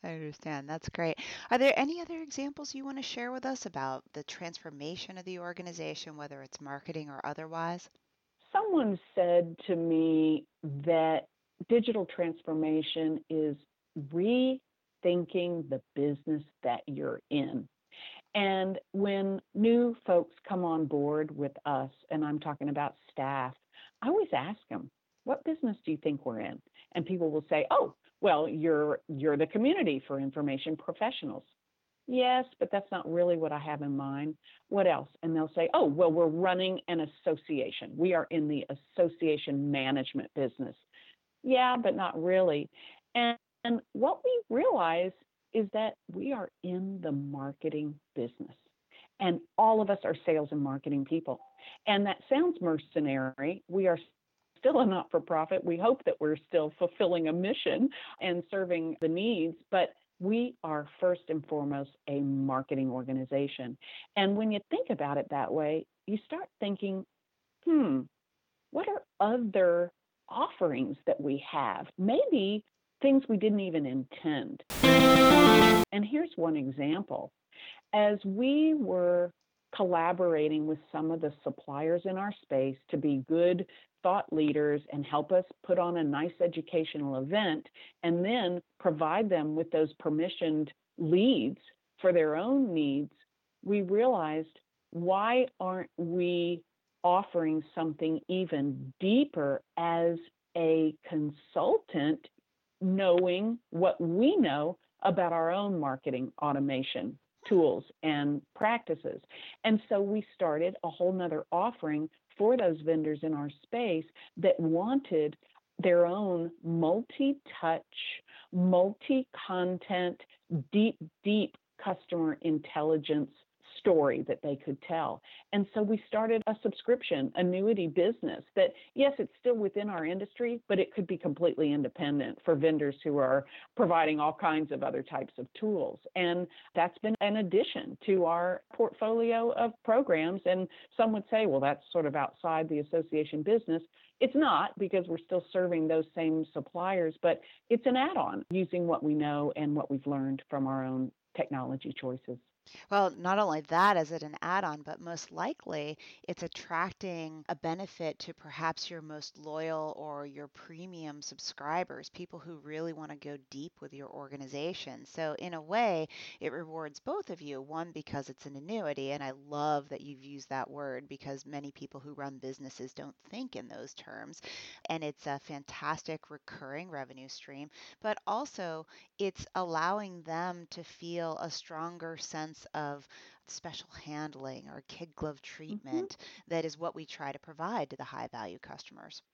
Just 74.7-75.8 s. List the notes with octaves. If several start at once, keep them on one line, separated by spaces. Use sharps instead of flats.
E3 C4
C4
C4
F3 D4
A3
A3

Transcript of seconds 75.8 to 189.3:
And here's one example. As we were collaborating with some of the suppliers in our space to be good thought leaders and help us put on a nice educational event and then provide them with those permissioned leads for their own needs, we realized why aren't we offering something even deeper as a consultant, knowing what we know about our own marketing automation tools and practices. And so we started a whole nother offering for those vendors in our space that wanted their own multi touch, multi content, deep, deep customer intelligence story that they could tell. And so we started a subscription annuity business that, yes, it's still within our industry, but it could be completely independent for vendors who are providing all kinds of other types of tools. And that's been an addition to our portfolio of programs. And some would say, well, that's sort of outside the association business. It's not because we're still serving those same suppliers, but it's an add on using what we know and what we've learned from our own technology choices. Well, not only that is it an add-on, but most likely it's attracting a benefit to perhaps your most loyal or your premium subscribers, people who really want to go deep with your organization. So in a way, it rewards both of you. One, because it's an annuity, and I love that you've used that word because many people who run businesses don't think in those terms. And it's a fantastic recurring revenue stream, but also it's allowing them to feel a stronger sense sense of special handling or kid glove mm-hmm. treatment mm-hmm. that is what we try to provide to the high value customers.